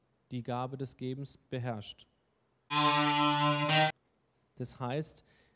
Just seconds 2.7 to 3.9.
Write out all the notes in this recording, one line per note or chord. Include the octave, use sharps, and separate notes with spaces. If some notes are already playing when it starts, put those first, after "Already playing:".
Already playing: D3
D#3